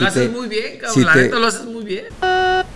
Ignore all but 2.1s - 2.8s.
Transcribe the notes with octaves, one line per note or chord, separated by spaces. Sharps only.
F#4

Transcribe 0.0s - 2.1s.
lo haces te- muy bien, cabrón. si la te- neta lo haces muy bien.